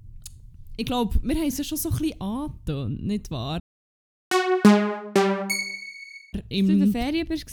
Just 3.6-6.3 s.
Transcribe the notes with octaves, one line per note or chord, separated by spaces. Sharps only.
F#4
G#3
G3
C#7